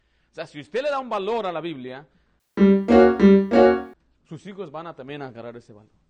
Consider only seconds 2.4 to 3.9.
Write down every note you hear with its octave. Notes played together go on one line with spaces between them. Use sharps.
G3
A#3 C#4 F#4
G3
A#3 C#4 F#4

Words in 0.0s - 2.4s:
O sea, si usted le da un valor a la Biblia,